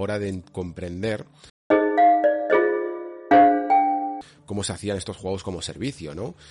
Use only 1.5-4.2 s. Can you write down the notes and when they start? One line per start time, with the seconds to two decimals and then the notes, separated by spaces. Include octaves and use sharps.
1.70 D#4 G#4 C5 D#5
1.98 F5
2.24 D5
2.50 F4 G#4 C5 D#5
3.31 D4 G#4 C5 F5
3.70 G5